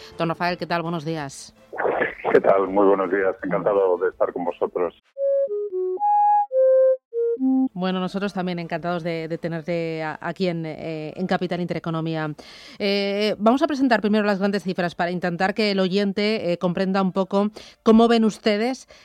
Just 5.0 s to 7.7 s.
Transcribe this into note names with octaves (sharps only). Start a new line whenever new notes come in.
C#5
G#4
F#4
G#5
C5
A#4
C4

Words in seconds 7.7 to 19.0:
Bueno, nosotros también encantados de, tenerte aquí en, eh, en Capital Intereconomía. Eh, vamos a presentar primero las grandes cifras para intentar que el oyente eh, comprenda un poco cómo ven ustedes